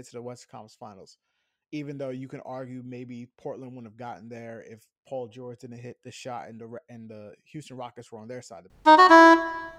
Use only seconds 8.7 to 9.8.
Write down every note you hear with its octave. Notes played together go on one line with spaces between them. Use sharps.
D#4
F#4
E4